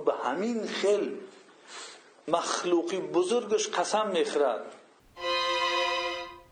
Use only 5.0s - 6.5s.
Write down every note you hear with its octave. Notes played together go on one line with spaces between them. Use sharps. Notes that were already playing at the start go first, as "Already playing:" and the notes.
F4 C5 B5 C6 D#6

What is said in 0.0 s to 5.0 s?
به همین خل مخلوقی بزرگش قسم می‌خورد